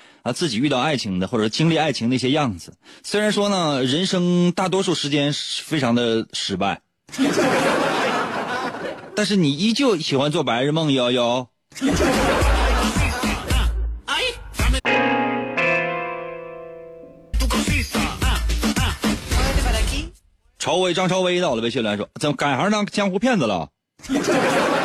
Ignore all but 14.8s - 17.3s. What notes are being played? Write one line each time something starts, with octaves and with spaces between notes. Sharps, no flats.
B2 A#3 C4 C#4 D#4 G#4
E3 E4 F4 C5